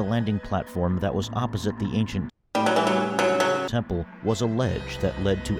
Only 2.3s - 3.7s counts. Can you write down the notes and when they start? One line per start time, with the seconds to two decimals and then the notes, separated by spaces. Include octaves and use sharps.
2.55 A2 G3
2.66 F#3
2.76 E3 G3
2.87 F#3
2.97 C#4
3.19 F#3 C#4
3.40 C#3 F#3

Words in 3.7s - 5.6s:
temple was a ledge that led to